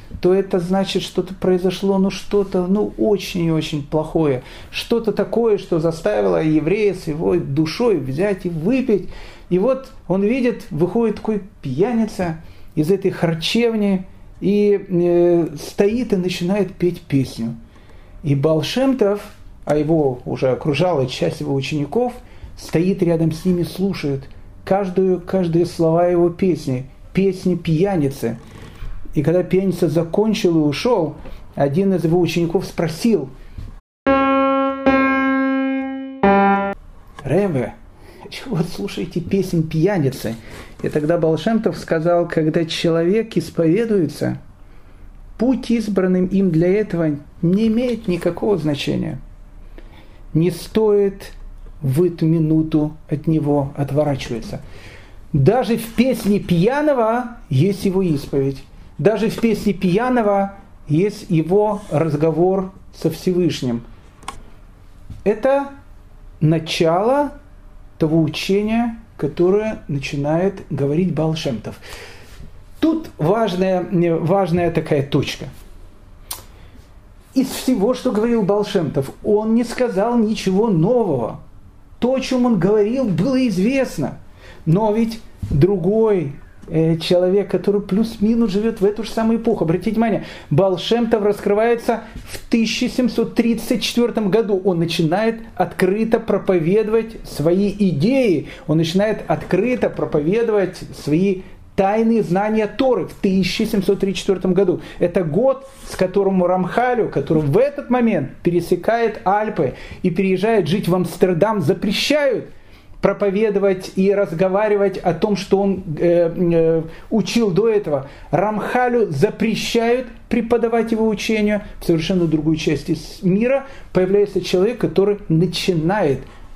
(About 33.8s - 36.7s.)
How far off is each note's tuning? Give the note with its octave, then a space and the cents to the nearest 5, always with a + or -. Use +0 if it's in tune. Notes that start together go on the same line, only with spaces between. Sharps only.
C#4 -45
C4 +35
G3 +15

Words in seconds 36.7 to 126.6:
Рэбе, чего слушаете песнь пьяницы? И тогда Балшемтов сказал, когда человек исповедуется, путь избранным им для этого не имеет никакого значения. Не стоит в эту минуту от него отворачиваться. Даже в песне пьяного есть его исповедь. Даже в песне пьяного есть его разговор со Всевышним. Это начало того учения, которое начинает говорить Балшемтов. Тут важная, важная такая точка. Из всего, что говорил Балшемтов, он не сказал ничего нового. То, о чем он говорил, было известно. Но ведь другой Э, человек, который плюс-минус живет в эту же самую эпоху. Обратите внимание, Балшемтов раскрывается в 1734 году. Он начинает открыто проповедовать свои идеи, он начинает открыто проповедовать свои тайные знания Торы в 1734 году. Это год, с которым Рамхалю, который в этот момент пересекает Альпы и переезжает жить в Амстердам, запрещают проповедовать и разговаривать о том, что он э, э, учил до этого. Рамхалю запрещают преподавать его учение. В совершенно другой части мира появляется человек, который начинает